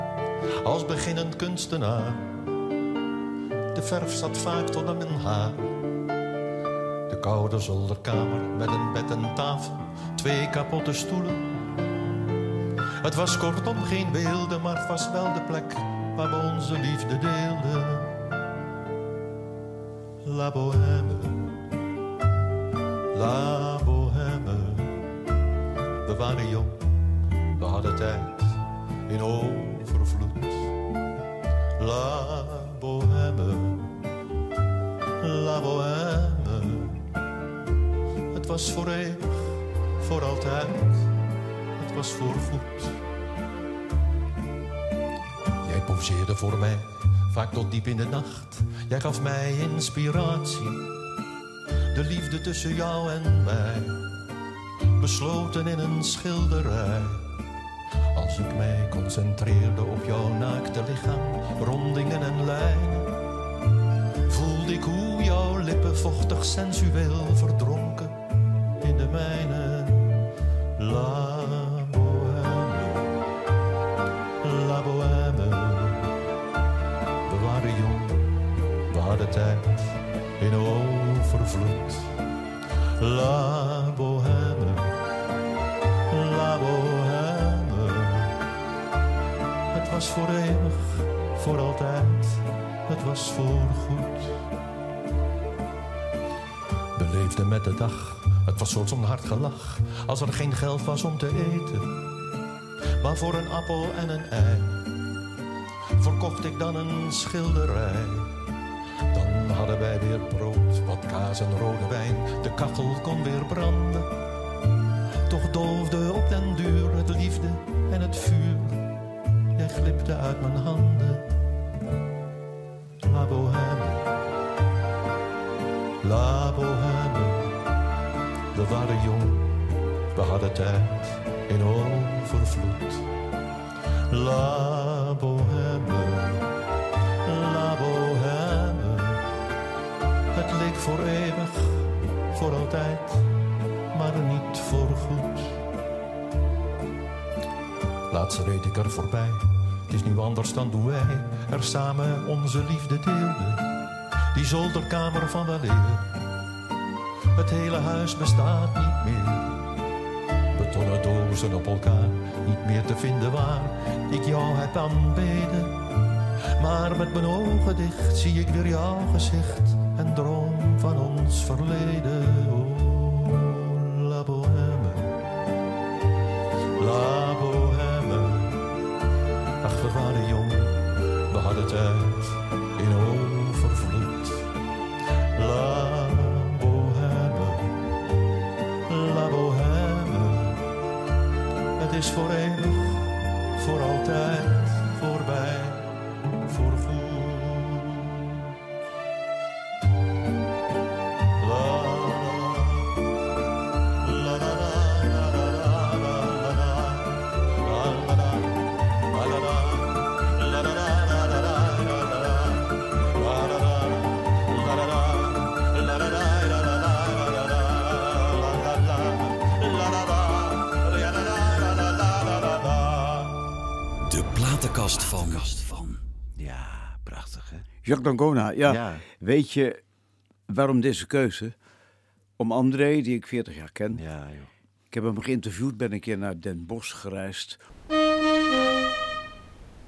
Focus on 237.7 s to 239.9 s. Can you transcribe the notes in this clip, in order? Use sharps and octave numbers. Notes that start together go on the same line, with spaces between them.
D#4 D#5
D#4 D#5
C4